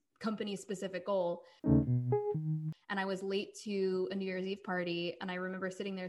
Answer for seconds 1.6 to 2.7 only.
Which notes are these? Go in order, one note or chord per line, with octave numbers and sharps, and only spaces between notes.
D#2 C#3 A3 C#4 D#4
B2
G#4
D#3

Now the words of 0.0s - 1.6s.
company specific goal.